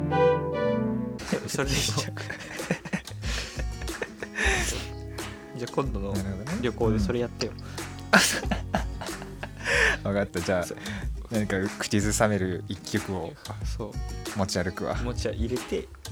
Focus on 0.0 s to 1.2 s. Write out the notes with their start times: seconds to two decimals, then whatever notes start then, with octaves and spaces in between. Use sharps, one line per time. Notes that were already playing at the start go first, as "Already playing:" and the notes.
Already playing: E2 D3 F3
0.11 G4 B4
0.53 C2 B2 A3 B4 D5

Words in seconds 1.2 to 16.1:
それでいいじゃん。じゃあ今度の旅行でそれやってよ、分かった。じゃあそう。何か口ずさめる一曲をそう。持ち歩くわ。持ち入れて